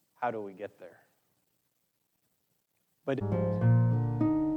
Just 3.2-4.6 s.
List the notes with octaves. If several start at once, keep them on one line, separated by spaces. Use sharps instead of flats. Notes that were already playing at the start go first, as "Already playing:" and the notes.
Already playing: G#2 G3
F3
A#2
D3
D#4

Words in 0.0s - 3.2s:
How do we get there? But